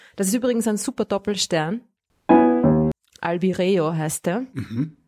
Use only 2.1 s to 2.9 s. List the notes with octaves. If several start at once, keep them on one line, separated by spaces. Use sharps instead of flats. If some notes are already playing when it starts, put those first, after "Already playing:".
B3 E4 G#5
D#2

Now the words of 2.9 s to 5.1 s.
Albireo heißt der.